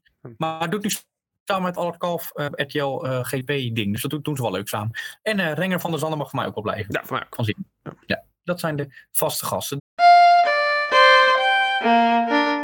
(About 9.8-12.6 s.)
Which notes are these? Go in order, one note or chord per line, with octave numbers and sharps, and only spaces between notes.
F5
D5
C5 D5
G5
A#3
D4 A#4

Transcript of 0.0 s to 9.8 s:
maar doet nu samen met Albert Kalf eh RTL eh, GP-ding. Dus dat doen, doen ze wel leuk samen. En eh, Renger van der Zanden mag voor mij ook wel blijven. Ja, voor mij ook. Van zin. Ja, dat zijn de vaste gasten.